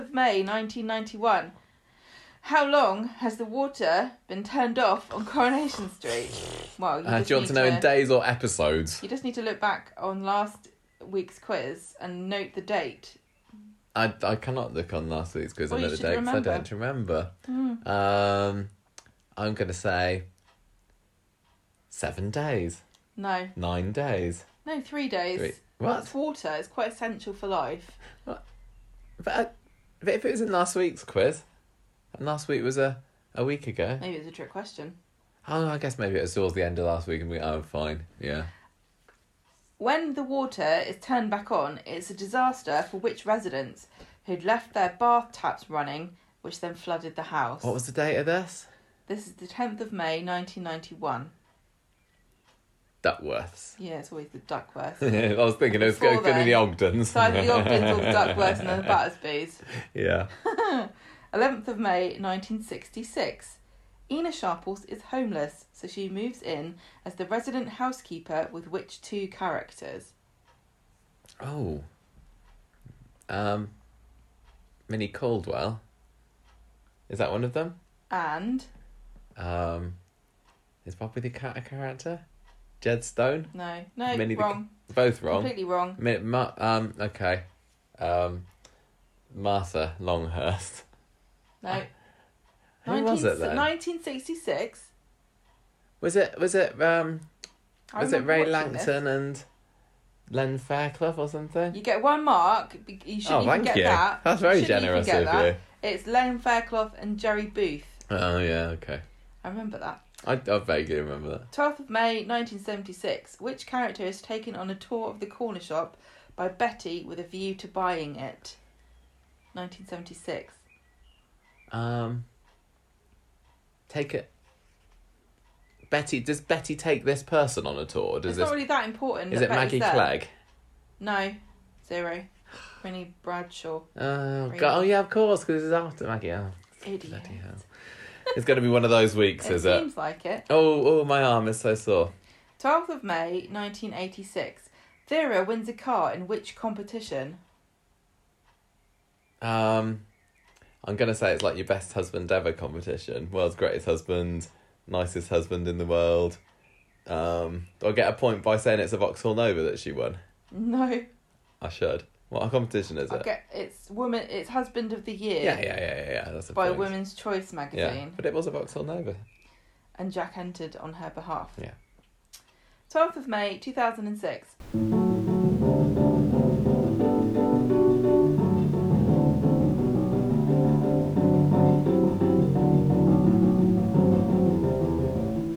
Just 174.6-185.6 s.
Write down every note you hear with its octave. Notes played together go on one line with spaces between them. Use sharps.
A2
F#3 A3
A2
F#3 A3
E1
D2 C3 G3 D4
E1
D2 C3 G3 D4
E1
D2 C3 G3 B3
E1
D2 C3 G3 B3
A2
G3 B3 D4 A4
A2
G3 B3 D4 A4
B2
G3 D4 F#4
B2
G3 D4 F#4
G1
G2 F#3 A3
G1
G2 F#3 A3
E1
E2 D3 A3 C4
E1
E2 D3 A3 C4
B1
B2 G3
B1
B2 G3
D2
D3 G3 C4
D2
D3 G3 C4
G1
G2 D3 F#3 C4
G1
G2 D3 F#3 C4
G2
F#3 C4 E4 G4
G2
F#3 C4 E4 G4
F#1
E2 D3 F#3
F#1
E2 D3 F#3
B1
A2 F#3
B1
A2 F#3
A1
G2 F#3 C4
A1
G2 F#3 C4
E2
C3 G3
E2
C3 G3
A1
E3